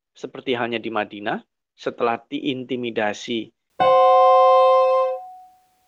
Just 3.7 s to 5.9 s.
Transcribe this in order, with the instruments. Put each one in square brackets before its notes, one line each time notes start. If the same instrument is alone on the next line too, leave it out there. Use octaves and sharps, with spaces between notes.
[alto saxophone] C5 [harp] F#5